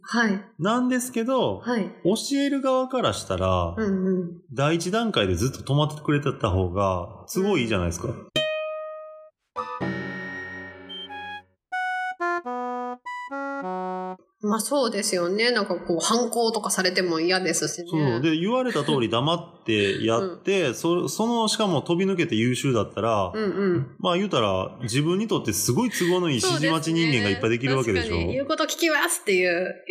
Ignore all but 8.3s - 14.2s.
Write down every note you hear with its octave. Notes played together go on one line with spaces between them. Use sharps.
D#5
B4 A5 D6 D#6
F#2 C3 F#3 G3 E4 A#6
G7
G#5
F#5
F4
B3
B5
C#4
F#3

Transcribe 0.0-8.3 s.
はい。なんですけど、はい。教える側からしたら、うんうん。第1段階でずっと止まってくれてた方が、すごいいいじゃないですか。